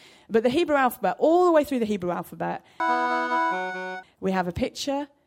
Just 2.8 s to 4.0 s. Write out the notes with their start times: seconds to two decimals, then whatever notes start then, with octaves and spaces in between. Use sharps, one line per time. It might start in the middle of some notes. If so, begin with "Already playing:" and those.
Already playing: E4 F#5
2.88 B3
3.10 E4
3.30 E4
3.51 F#3
3.74 F#3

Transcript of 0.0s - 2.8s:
But the Hebrew alphabet, all the way through the Hebrew alphabet,